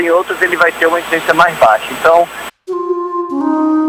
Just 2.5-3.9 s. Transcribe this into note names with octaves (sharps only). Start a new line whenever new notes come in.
F#4
F4
C#4
D#4